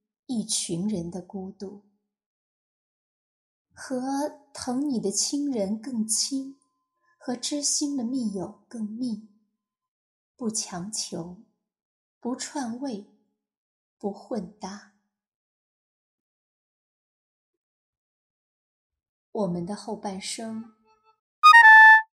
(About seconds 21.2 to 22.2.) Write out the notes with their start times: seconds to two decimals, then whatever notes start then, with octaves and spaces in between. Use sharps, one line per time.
21.44 D#6
21.53 A#5
21.63 A5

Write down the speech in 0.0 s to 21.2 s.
一群人的孤独。和疼你的亲人更亲，和知心的密友更密。不强求，不串位，不混搭。我们的后半生，